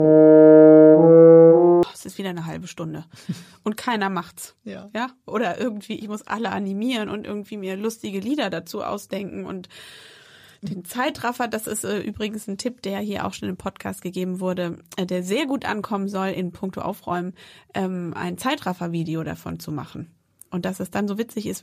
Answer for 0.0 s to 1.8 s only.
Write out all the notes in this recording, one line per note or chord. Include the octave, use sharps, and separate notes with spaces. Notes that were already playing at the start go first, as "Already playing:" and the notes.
Already playing: D#3
E3
F3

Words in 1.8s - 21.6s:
es ist wieder eine halbe Stunde und keiner macht's. Ja. Ja? Oder irgendwie, ich muss alle animieren und irgendwie mir lustige Lieder dazu ausdenken und den Zeitraffer, das ist äh, übrigens ein Tipp, der hier auch schon im Podcast gegeben wurde, äh, der sehr gut ankommen soll in puncto Aufräumen, ähm, ein Zeitraffer-Video davon zu machen. Und dass es dann so witzig ist,